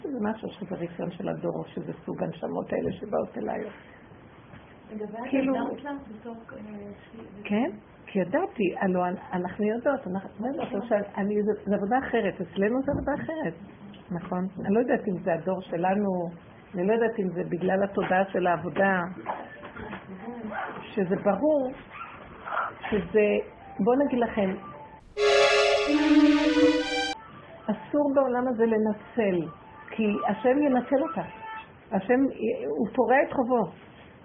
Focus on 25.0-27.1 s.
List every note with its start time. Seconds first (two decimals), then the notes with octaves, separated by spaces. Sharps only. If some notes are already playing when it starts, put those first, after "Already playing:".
25.15 G#4 C#5 D5 E5 F5 E6
25.86 D4 D#4
26.42 B4
26.78 G5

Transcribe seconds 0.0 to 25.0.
איזה משהו שזה רפיון של הדור, שזה סוג הנשמות האלה שבאות אליי. כאילו... כן, כי ידעתי, הלוא אנחנו יודעות, אנחנו יודעות, זה עבודה אחרת, אצלנו זה עבודה אחרת, נכון? אני לא יודעת אם זה הדור שלנו, אני לא יודעת אם זה בגלל התודעה של העבודה, שזה ברור שזה בואו נגיד לכם,